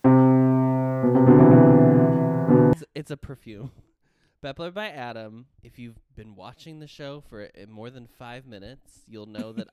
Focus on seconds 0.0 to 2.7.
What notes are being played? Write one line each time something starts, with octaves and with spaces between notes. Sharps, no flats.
C3
B2
C3
B2 D3
C3 E3
C3 E3
B2 D3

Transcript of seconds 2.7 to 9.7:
It's it's a perfume. Bepler by Adam. If you've been watching the show for uh, more than five minutes, you'll know that